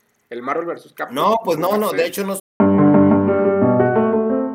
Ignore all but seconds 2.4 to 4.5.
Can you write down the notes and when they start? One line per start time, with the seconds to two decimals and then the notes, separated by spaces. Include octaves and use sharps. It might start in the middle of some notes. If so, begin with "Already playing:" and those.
2.60 G2
2.78 D3
2.94 G2
3.11 G2
3.28 G3
3.45 G3
3.62 B2
3.80 F#4
3.95 A3
4.13 A3
4.30 C4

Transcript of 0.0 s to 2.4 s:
El Marvel vs. Capcom. No, pues no, no. De hecho, no.